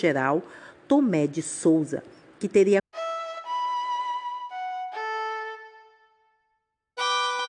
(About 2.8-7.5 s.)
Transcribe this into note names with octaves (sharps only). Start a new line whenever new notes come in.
E5
B5
F#5
A4
B4 G5 D6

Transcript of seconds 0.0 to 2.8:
geral Tomé de Souza, que teria